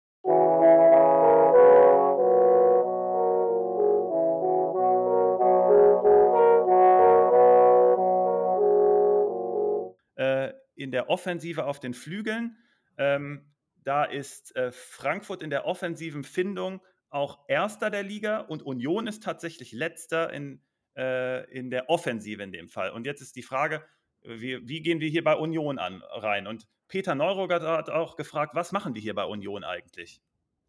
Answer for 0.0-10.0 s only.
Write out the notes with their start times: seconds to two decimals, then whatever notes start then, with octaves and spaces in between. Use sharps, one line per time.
0.24 C#3 E3 F#4
0.56 E4
0.89 C#3 E3
1.20 A#4
1.52 F#3 B4
1.57 C#3
2.16 A#2 F#3 B4
2.80 B2 F#3
3.12 A#4
3.44 A#2
3.49 F#3
3.76 G#4
4.08 C#3 E3 E4
4.40 F#4
4.72 B2 F#3 F#4
5.05 A#4
5.37 B2 F#3 F#4
5.68 G#4
6.01 B2 F#3 G#4
6.33 A#4
6.65 B2 F#3 F#4
6.97 A#4
7.28 B2 F#3 B4
7.93 B2 F#3
8.26 A#4
8.57 B2 F#3 G#4
9.21 A#2 F#3
9.54 G#4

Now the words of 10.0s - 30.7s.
äh, in der Offensive auf den Flügeln. Ähm, da ist äh, Frankfurt in der offensiven Findung auch Erster der Liga und Union ist tatsächlich Letzter in, äh, in der Offensive in dem Fall. Und jetzt ist die Frage, wie, wie gehen wir hier bei Union an, rein? Und Peter Neuroger hat auch gefragt, was machen die hier bei Union eigentlich?